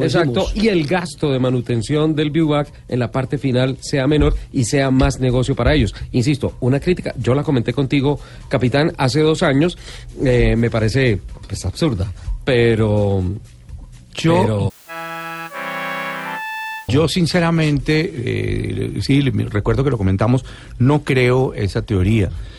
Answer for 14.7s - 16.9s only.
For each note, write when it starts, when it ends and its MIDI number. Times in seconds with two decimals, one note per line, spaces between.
14.88 15.46 52
14.88 15.46 76
14.88 15.46 80
15.52 16.35 52
15.52 16.35 55
15.52 16.35 60
15.52 16.19 73
16.27 16.82 81